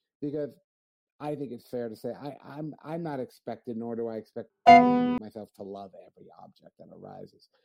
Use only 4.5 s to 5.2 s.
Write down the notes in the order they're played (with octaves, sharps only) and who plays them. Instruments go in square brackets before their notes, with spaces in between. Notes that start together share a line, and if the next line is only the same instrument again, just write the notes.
[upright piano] B3 [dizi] F5